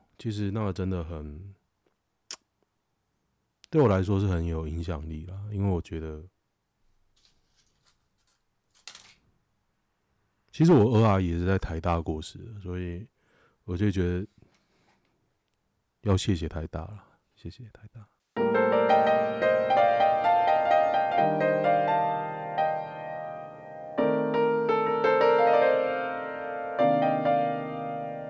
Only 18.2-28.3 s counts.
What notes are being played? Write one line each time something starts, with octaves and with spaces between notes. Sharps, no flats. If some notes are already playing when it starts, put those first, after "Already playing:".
A2 G3 A#3 A#4
A4 C5
A#4 D5
D#5 G5
D#5 G5
C5 D#5
G5
D5 F5
D#5 G5
F5 A5
D#5 G5
F5
D#5 G5
D#5 G5
F5
D#3 G3 D4 D#5 G5
C5 D#5
D5 F5
F5 A5
D#5 G5
D#3 A3 C4 A#4 D5
A#4
A4
A#4
A4 C5
A#4 D5
F5
D#5
D5
C5 D#5
C3 D#3 A#3 D4 D5 F5
D#5 G5
D5 F5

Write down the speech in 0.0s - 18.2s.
其实那个真的很，对我来说是很有影响力啦，因为我觉得，其实我二阿姨也是在台大过世的，所以。我就觉得要谢谢台大了，谢谢台大。